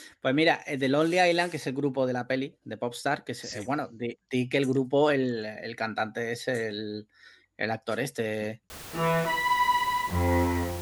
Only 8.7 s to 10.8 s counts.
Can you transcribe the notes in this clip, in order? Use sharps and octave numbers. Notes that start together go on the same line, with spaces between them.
E3
B5
F2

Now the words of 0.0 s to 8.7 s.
Pues mira, The Lonely Island, que es el grupo de la peli de Popstar, que es, eh, bueno, di, que el grupo, el, cantante es el, actor este.